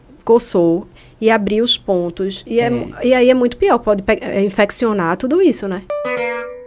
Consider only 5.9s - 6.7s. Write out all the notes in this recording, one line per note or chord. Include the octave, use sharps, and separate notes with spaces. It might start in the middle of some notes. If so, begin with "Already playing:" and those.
Already playing: D5
B3
A#3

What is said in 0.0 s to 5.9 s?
coçou e abriu os pontos. E, é. É. e aí é muito pior, pode é, infeccionar tudo isso, né?